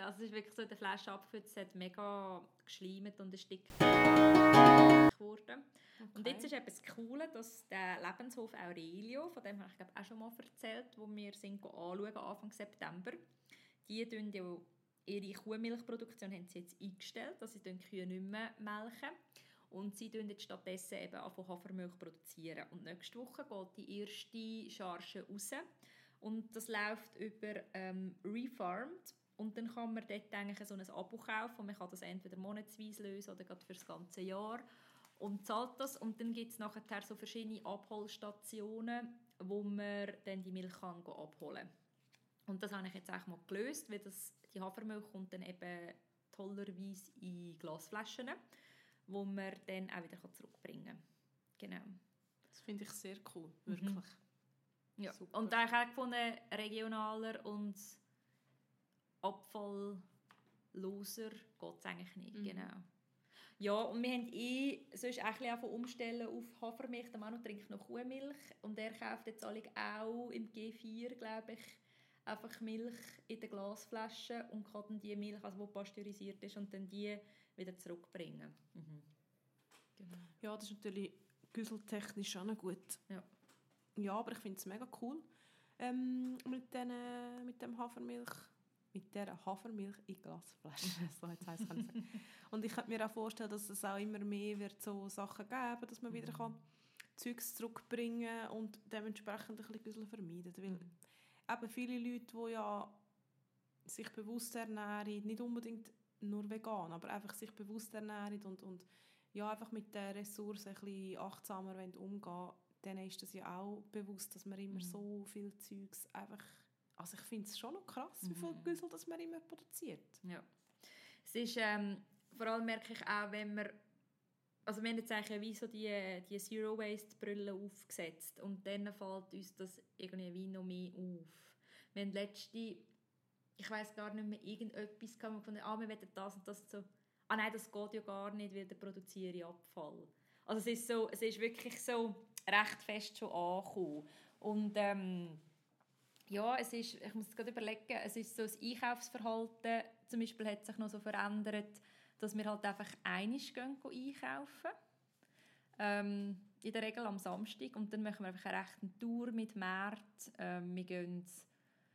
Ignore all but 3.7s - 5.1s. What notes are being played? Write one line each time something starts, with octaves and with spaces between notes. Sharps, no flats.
B2 F#3 B3 D#4 G#4
F#4
D#4
D#4
F#4
C#3 B3 D#4 G#4
F#4
D#4
F#4